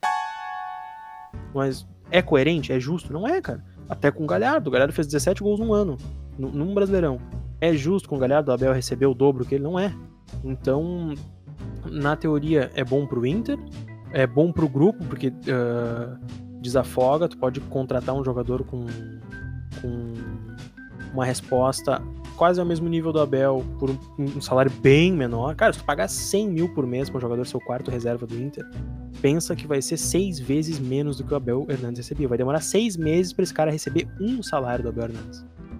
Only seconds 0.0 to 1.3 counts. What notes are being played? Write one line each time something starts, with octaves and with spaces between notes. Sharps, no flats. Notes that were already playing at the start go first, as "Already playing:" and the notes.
F#5 G#5 A5 C#6 G#6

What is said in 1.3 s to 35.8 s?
Mas é coerente? É justo? Não é, cara. Até com o Galhardo. O Galhardo fez 17 gols num ano, num Brasileirão. É justo com o Galhardo o Abel receber o dobro que ele não é. Então, na teoria é bom pro Inter, é bom pro grupo, porque uh, desafoga, tu pode contratar um jogador com, com uma resposta quase ao mesmo nível do Abel por um, um, salário bem menor. Cara, se tu pagar 100 mil por mês para um jogador seu quarto reserva do Inter, pensa que vai ser seis vezes menos do que o Abel Hernandes recebia. Vai demorar seis meses para esse cara receber um salário do Abel Hernandes.